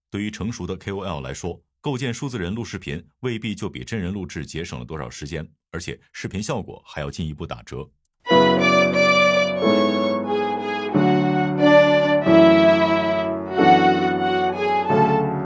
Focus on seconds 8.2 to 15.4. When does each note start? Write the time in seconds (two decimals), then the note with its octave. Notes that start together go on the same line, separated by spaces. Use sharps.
8.30 F#2 C#3 F#3 B3 E4 B4 B5
8.63 D5 D6
8.96 D5 D6
9.62 G#2 G#3 B3 E4 A4 C#5 C#6
10.28 G#4 G#5
10.61 G#4 G#5
10.94 D2 D3 F#3 F#4 F#5
11.60 D4 D5
12.26 F#2 E3 A3 E4 E5
13.58 F#2 E3 B3 D4 F#4 A4 F#5
14.23 F#4 F#5
14.57 G#4 G#5
14.90 D2 C#3 F#3 C#4 A4 A5